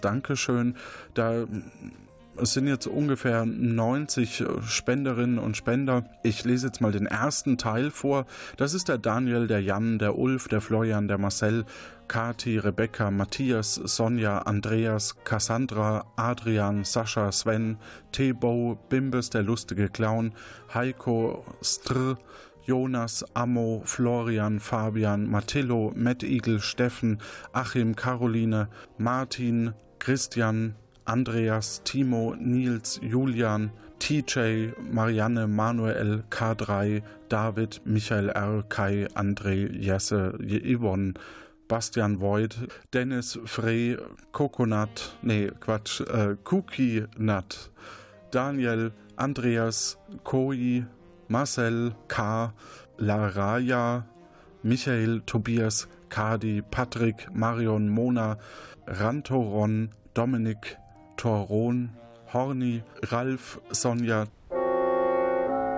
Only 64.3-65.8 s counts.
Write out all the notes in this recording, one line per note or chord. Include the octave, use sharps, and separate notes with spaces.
F#2 F3 C4 F#4
A2 F#3 C4 F#4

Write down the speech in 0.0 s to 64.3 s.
Dankeschön. Da es sind jetzt ungefähr 90 Spenderinnen und Spender. Ich lese jetzt mal den ersten Teil vor. Das ist der Daniel, der Jan, der Ulf, der Florian, der Marcel, Kati, Rebecca, Matthias, Sonja, Andreas, Cassandra, Adrian, Sascha, Sven, Tebo, Bimbes, der lustige Clown, Heiko, Str, Jonas, Ammo, Florian, Fabian, Matillo, Matt Igel, Steffen, Achim, Caroline, Martin, Christian, Andreas, Timo, Nils, Julian, TJ, Marianne, Manuel, K3, David, Michael R., Kai, André, Jesse, Yvonne, Bastian Voigt, Dennis, Frey, Coconut, nee, Quatsch, äh, Cookie Nut, Daniel, Andreas, Koi, Marcel, K., Laraya, Michael, Tobias, Kadi, Patrick, Marion, Mona, Rantoron, Dominik, Toron, Horny, Ralf, Sonja,